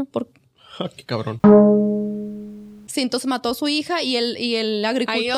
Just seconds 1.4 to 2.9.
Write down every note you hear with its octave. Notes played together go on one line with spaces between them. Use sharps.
G#3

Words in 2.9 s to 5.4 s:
Sí, entonces mató a su hija y el, y el Ahí agricultor.